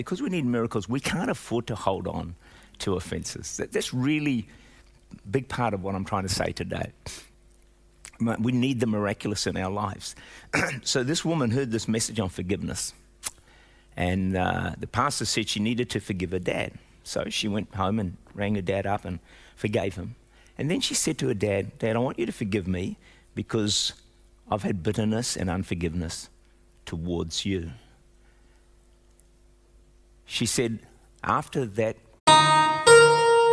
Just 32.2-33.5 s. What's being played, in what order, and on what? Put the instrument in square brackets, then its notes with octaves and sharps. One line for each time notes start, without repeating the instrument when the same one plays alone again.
[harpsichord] D#4
A#4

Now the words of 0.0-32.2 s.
because we need miracles, we can't afford to hold on to offenses. That, that's really a big part of what I'm trying to say today. We need the miraculous in our lives. so, this woman heard this message on forgiveness. And uh, the pastor said she needed to forgive her dad. So, she went home and rang her dad up and forgave him. And then she said to her dad, Dad, I want you to forgive me because I've had bitterness and unforgiveness towards you. She said, after that